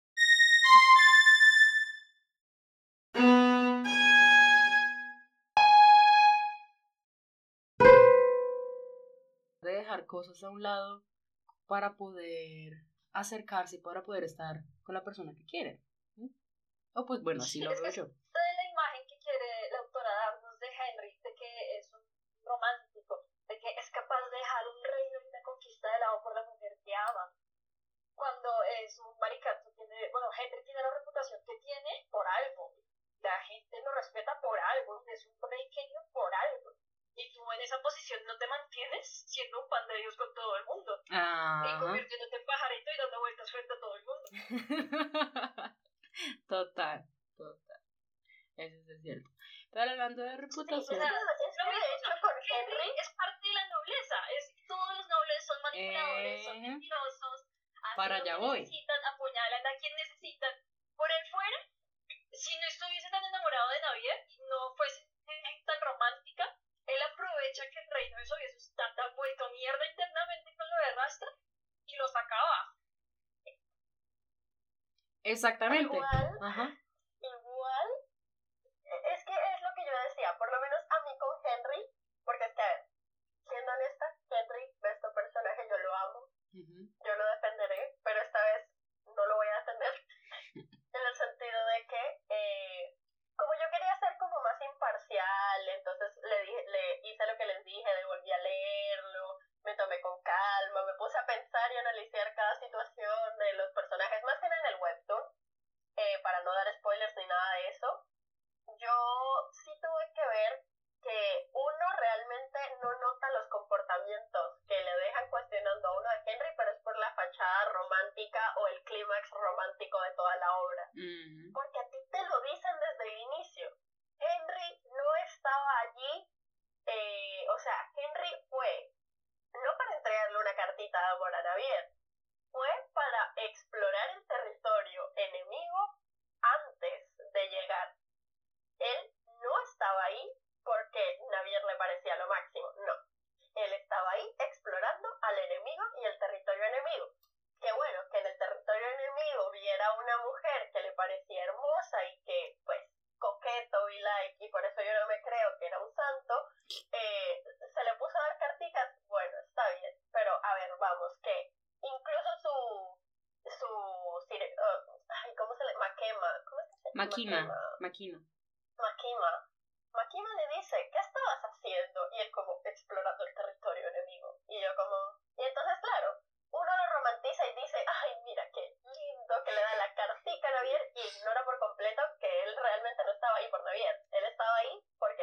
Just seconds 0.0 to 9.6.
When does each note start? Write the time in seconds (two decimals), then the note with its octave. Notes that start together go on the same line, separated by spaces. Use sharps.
0.17 A#6
0.63 C6
0.95 A6
3.15 B3
3.86 G#5
5.57 G#5
7.80 B4 C5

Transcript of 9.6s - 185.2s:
de dejar cosas a un lado para poder acercarse, para poder estar con la persona que quieren. ¿sí? O pues bueno, así lo veo yo. Es la imagen que quiere la autora darnos de Henry, de que es un romántico, de que es capaz de dejar un reino y una conquista de lado por la mujer que ama cuando es un maricato tiene, bueno, Henry tiene la reputación que tiene por algo. La gente lo respeta por algo, es un pequeño por algo. Y tú en esa posición no te mantienes siendo un pan de Dios con todo el mundo. Y convirtiéndote en pajarito y dando vueltas frente a todo el mundo. total, total. Eso es cierto. Pero hablando de reputación. Sí, o sea, es Henry es parte de la nobleza. Es, todos los nobles son manipuladores, son eh. mentirosos, para allá voy. Necesitan, apuñalan a quien necesitan. Por el fuera, si no estuviese tan enamorado de Navidad y no fuese tan romántica, él aprovecha que el reino de Soviet está tan vuelto mierda internamente con lo de Rastra y lo saca abajo. Exactamente. igual, Ajá. igual, e- es que es lo que yo decía, por lo menos a mí con Henry, porque es que, a ver, siendo honesta, yo lo defenderé, pero esta vez no lo voy a defender en el sentido de que eh, como yo quería ser como más imparcial, entonces le dije, le hice lo que les dije, devolví a leerlo, me tomé con calma, me puse a pensar y analizar cada situación de los personajes, más que en el webtoon, eh, para no dar spoilers ni nada de eso. Yo sí tuve que ver que uno realmente no nota los comportamientos que le dejan cuestionando a uno de o el clímax romántico de toda la obra. Ujú. Porque a ti te lo dicen desde el inicio. Henry no estaba allí, eh, o sea, Henry fue no para entregarle una cartita de amor a Navier, fue para explorar el territorio enemigo antes de llegar. Él no estaba ahí porque Navier le parecía lo máximo, no. Él estaba ahí explorando al enemigo y el territorio enemigo. Que bueno, que en el territorio enemigo viera una mujer que le parecía hermosa y que, pues, coqueto y like, y por eso yo no me creo que era un santo, eh, se le puso a dar carticas, bueno, está bien, pero a ver, vamos, que incluso su, su, cire- uh, ay, ¿cómo se le, Makema, ¿cómo es que se Makima. Makima. Makima. Makima le dice, ¿qué estabas haciendo? Y él como, explorando el territorio enemigo. Y yo como, y entonces claro, uno lo romantiza y dice, ay, mira qué lindo que le da la cartica a Navier y ignora por completo que él realmente no estaba ahí por Navier. Él estaba ahí porque